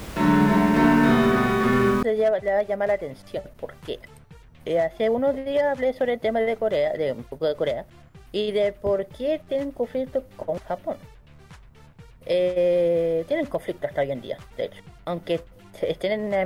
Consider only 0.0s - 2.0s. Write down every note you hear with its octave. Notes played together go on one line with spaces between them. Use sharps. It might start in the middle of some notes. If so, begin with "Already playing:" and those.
D3 F#3 G#3 A3
D3 F#3 A3
D3 F#3 A3 A#3
B2 G3 B3
B2 G3 A3 B3
B2 G3 G#3 B3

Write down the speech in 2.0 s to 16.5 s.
les, va a llamar la atención. ¿Por qué? Eh, hace unos días hablé sobre el tema de Corea, de un poco de Corea, y de por qué tienen conflictos con Japón. Eh, tienen conflictos hasta hoy en día, de hecho. Aunque estén